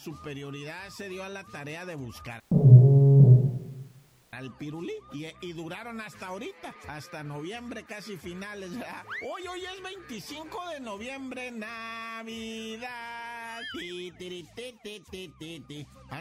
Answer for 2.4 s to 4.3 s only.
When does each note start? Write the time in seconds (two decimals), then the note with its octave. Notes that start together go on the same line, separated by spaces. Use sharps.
2.51 C#3
2.64 B2
2.76 C#3
3.20 B2